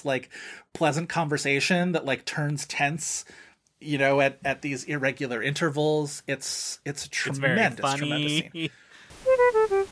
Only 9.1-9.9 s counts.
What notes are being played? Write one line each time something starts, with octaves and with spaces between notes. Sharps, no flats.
C5
B4
A4
G4